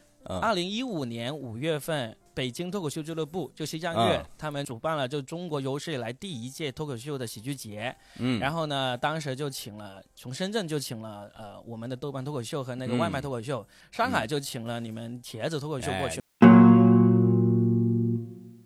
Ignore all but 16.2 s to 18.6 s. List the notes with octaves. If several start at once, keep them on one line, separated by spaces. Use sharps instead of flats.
A#2 F#3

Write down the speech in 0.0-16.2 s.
呃二零一五年五月份，北京脱口秀俱乐部就西江月、嗯他们主办了就中国有史以来第一届脱口秀的喜剧节。嗯，然后呢，当时就请了从深圳就请了呃我们的豆瓣脱口秀和那个嗯。外卖脱口秀，上海就请了你们茄子脱口秀过去。